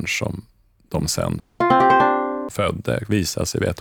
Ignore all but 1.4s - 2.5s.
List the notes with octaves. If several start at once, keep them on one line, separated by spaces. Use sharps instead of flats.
F4
C4
G4
C5
D4